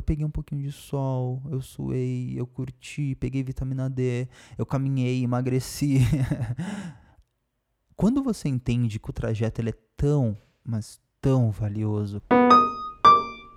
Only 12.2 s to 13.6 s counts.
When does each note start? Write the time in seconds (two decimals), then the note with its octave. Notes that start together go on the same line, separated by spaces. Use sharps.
12.31 B3
12.50 D#6
13.05 D6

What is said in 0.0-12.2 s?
peguei um pouquinho de sol, eu suei, eu curti, peguei vitamina D, eu caminhei, emagreci. Quando você entende que o trajeto ele é tão, mas tão valioso